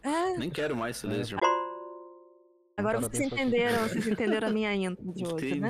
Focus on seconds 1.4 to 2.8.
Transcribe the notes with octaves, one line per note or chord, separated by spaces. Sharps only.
F4 F#4 C5 D5 A#5 C6